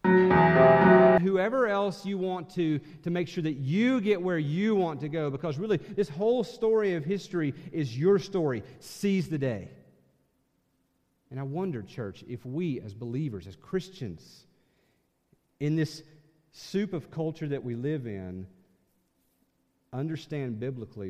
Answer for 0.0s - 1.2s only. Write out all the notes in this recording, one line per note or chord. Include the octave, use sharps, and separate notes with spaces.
F#3
E2
C3
F#3